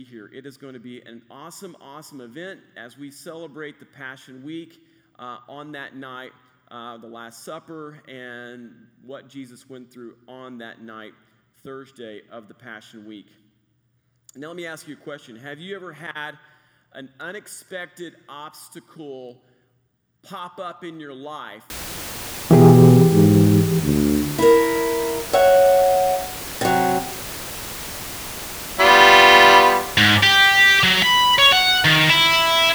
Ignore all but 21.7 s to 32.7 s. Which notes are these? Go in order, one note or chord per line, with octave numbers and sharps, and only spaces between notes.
B2 E3 G4 G#4
G#2
D2
E4 A#4
C#5 E5 F#5
C3 F#3
G3 B3 F4
G#2
G4
F#3
B5
C#5
F#5
D#3
E4